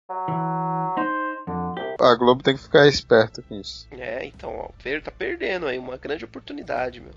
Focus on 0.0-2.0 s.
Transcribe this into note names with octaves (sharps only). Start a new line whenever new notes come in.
F#3
E3
D#4 C5
F2 D3
C2 G4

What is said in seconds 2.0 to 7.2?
A Globo tem que ficar esperta com isso. É, então, ó, tá perdendo aí uma grande oportunidade, meu.